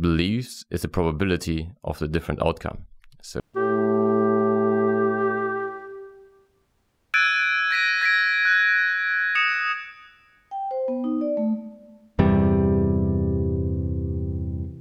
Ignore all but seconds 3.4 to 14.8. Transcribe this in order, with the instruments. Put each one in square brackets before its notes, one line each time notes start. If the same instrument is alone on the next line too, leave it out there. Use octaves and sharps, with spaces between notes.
[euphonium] A2 [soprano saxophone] G4
[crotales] E6 F#6 G#6 A6 D7 D#7
G#6 A#6 B6 D#7
G#6 A#6 B6 D7
F#6
D#6 C#7 E7
[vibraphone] G5
C5
B3
D#4
D5
A3
[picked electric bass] E2 G2 C3 G3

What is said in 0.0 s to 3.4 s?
believes is the probability of the different outcome. So